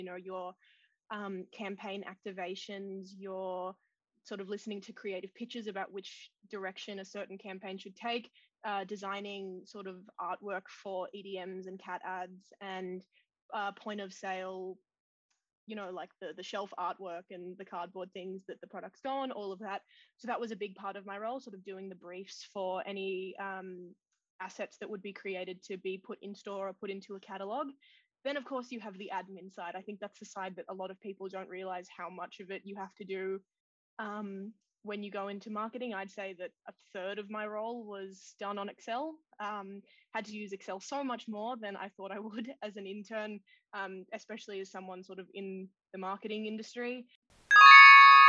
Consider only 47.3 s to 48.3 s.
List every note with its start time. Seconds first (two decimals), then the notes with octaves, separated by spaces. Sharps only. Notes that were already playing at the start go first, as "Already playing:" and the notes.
47.51 G#6
47.56 D#6
47.61 C#6
47.66 A6
47.71 C#7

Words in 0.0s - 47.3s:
You know, your um, campaign activations, your sort of listening to creative pitches about which direction a certain campaign should take, uh, designing sort of artwork for EDMs and cat ads and uh, point of sale, you know, like the, the shelf artwork and the cardboard things that the products go on, all of that. So that was a big part of my role, sort of doing the briefs for any um, assets that would be created to be put in store or put into a catalog. Then, of course, you have the admin side. I think that's the side that a lot of people don't realize how much of it you have to do um, when you go into marketing. I'd say that a third of my role was done on Excel. Um, had to use Excel so much more than I thought I would as an intern, um, especially as someone sort of in the marketing industry